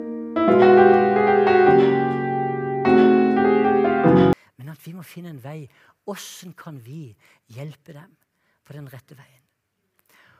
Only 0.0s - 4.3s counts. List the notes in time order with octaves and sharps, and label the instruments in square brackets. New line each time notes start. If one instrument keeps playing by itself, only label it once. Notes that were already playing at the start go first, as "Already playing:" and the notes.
Already playing: [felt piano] A#3 D#4 A#4
[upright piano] E4
[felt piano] B2 G#3 B3 [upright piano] F4
[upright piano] F#4
G4
G4
G#4
G4
F#4
[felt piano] C#3 F#3 A#3 C#4 F4 [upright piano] G4
[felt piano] A3 C4 D#4 G#4 [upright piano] F#4
[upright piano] G4
G#4
G4
F4
[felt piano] F#2 C#3 E3 [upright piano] B3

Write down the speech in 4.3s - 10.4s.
men at vi må finne en vei. Åssen kan vi hjelpe dem på den rette veien?